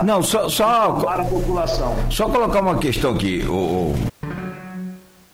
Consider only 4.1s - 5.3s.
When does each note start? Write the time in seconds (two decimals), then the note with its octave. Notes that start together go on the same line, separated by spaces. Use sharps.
4.23 D3
4.30 F3
4.38 F#3